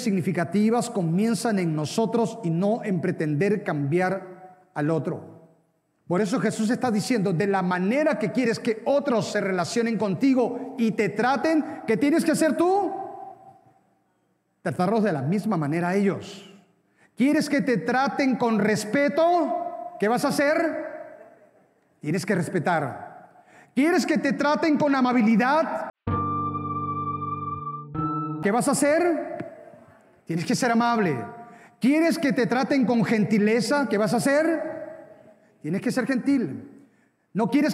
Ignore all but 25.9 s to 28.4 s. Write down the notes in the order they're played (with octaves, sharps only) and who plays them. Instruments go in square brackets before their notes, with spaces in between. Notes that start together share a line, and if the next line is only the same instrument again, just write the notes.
[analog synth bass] G2 [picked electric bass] D3 A#3 [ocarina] D6
[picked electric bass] D3 D#3 [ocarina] E6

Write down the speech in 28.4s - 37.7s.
¿Qué vas a hacer? Tienes que ser amable. ¿Quieres que te traten con gentileza? ¿Qué vas a hacer? Tienes que ser gentil. ¿No quieres